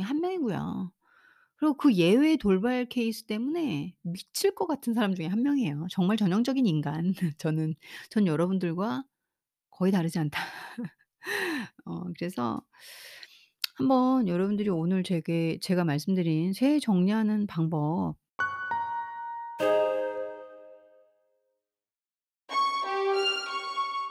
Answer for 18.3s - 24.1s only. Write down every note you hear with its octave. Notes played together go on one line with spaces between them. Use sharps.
C#6 F#6
A#5
D#4 G#4 C5
C#6
G4
F6
C#6